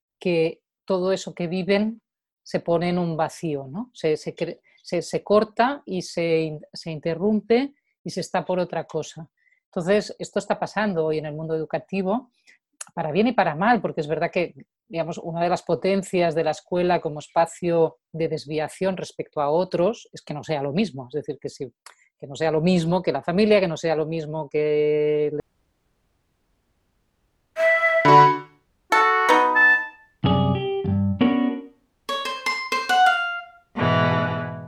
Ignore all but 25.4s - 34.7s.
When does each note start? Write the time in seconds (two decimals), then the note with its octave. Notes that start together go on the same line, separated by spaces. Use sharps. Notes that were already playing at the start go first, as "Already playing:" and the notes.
27.57 E5
28.05 D3 F#4 B5
28.92 F#4 A4
29.29 B3 D#4
29.55 A5
30.24 C2 F#2 C3 G#4 D5
30.55 G4
30.84 E2 G2
31.21 B3 C#4 D4 F#4 A#4 C#5
32.09 C#5
32.25 C5
32.46 C6
32.72 C5
32.89 F#5
33.06 F5
33.75 G#2 B2 E3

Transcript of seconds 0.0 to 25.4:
que todo eso que viven se pone en un vacío, ¿no? se, se, corta y se, se interrumpe y se está por otra cosa. Entonces, esto está pasando hoy en el mundo educativo, para bien y para mal, porque es verdad que, digamos, una de las potencias de la escuela como espacio de desviación respecto a otros es que no sea lo mismo. Es decir, que, si, que no sea lo mismo que la familia, que no sea lo mismo que el